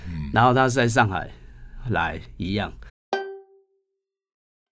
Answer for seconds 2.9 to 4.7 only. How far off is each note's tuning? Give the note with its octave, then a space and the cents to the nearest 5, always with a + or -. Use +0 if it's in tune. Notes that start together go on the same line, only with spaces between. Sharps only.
G4 -15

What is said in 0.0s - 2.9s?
然后他是在上海来一样，